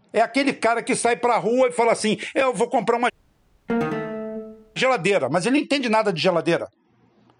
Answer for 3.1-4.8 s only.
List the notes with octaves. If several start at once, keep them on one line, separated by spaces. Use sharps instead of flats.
A#3
D#3
A3